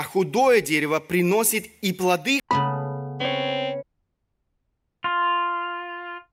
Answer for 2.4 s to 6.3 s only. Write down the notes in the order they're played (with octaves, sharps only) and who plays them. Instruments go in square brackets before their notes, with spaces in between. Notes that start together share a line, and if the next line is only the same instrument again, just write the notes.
[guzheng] C#3 A3 B3 [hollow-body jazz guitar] B5
[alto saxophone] C4 [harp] C#4 B4 C#5
[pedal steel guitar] F4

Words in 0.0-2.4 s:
худое дерево приносит и плоды